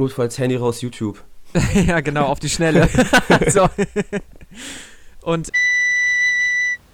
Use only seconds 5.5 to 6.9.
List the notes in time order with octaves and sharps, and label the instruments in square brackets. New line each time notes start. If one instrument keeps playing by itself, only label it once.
[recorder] B6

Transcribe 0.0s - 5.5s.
notfalls Handy raus, YouTube. ja, genau, auf die Schnelle. so. Und